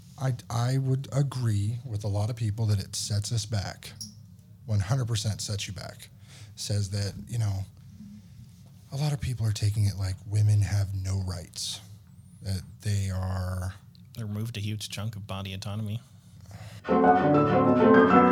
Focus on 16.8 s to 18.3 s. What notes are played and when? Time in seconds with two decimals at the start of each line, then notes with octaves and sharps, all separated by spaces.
16.88 F#3 A3 C4
17.04 F#2 F#5
17.18 D3 F#3
17.34 A2 E6
17.50 F#3 C4
17.64 B2
17.80 A3 C4
17.94 F#2 G6
18.10 F#3 B3 E6